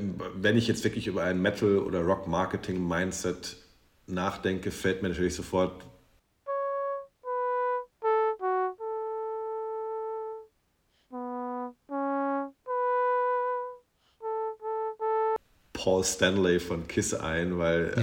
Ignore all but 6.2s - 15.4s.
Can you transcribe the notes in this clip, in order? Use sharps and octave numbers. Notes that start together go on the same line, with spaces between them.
C#5
B4
A4
F#4
A4
B3
C#4
B4
A4
A4
A4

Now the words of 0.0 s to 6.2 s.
wenn ich jetzt wirklich über ein Metal- oder Rock-Marketing-Mindset nachdenke, fällt mir natürlich sofort